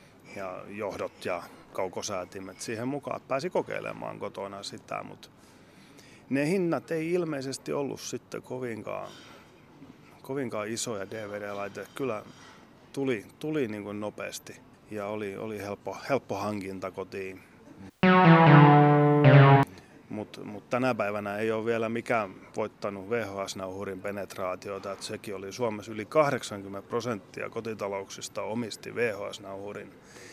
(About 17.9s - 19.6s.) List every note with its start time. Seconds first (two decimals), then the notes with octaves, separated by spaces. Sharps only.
18.03 F#3
18.25 E3
18.47 D3
19.24 C3
19.33 C#3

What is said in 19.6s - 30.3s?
Mutta mut tänä päivänä ei ole vielä mikään voittanut VHS-nauhurin penetraatiota. Että sekin oli Suomessa yli 80 prosenttia kotitalouksista omisti VHS-nauhurin.